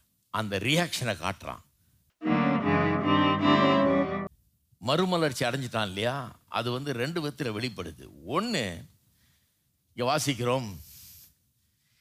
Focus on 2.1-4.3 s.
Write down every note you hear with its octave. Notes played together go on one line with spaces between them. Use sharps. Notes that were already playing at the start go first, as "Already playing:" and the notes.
D2 D3 F#3 A#3 D#4
C#4
F#2 C#3 E3 G#3 D4
D#4
G2 D#3 G3 C4 D4
D2 D3 G3 C4 D4 E4
C#4
E2 B2 G3